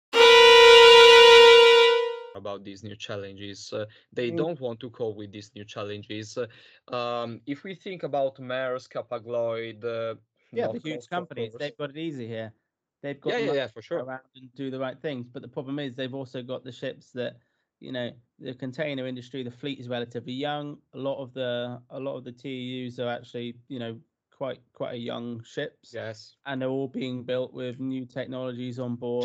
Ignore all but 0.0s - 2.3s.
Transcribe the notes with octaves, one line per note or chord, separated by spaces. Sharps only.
A#4 B4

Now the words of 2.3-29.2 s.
about these new challenges. Uh, they mm. don't want to cope with these new challenges. Uh, um, if we think about Maersk, Hapag-Lloyd, uh, yeah, the huge companies, they've got it easy here. They've got yeah, yeah, yeah, for sure around and do the right things. But the problem is they've also got the ships that you know the container industry. The fleet is relatively young. A lot of the a lot of the TEUs are actually you know quite quite a young ships. Yes, and they're all being built with new technologies on board.